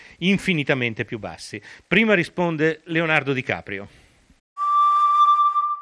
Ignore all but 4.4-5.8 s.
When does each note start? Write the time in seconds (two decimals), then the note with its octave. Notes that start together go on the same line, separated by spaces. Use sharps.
4.58 D6